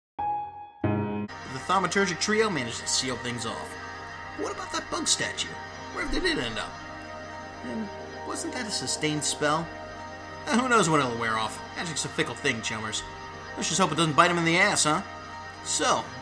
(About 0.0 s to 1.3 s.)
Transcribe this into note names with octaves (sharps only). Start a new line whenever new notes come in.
G#5
G#2